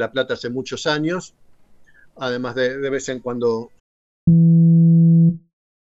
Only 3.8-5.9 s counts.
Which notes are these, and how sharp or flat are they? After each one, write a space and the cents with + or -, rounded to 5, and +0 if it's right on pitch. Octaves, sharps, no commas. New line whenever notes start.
E3 +10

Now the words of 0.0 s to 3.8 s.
La Plata hace muchos años, además de de vez en cuando